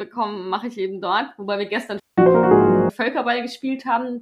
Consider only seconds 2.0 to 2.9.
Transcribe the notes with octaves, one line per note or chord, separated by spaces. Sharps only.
A#1 F#4
C5
A#3 A#4
F#4
G#2 G#4
F#3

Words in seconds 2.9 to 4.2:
Völkerball gespielt haben,